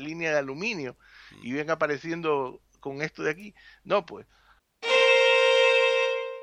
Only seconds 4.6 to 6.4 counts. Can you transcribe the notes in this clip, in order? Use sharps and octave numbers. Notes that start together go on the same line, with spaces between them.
A#4 C5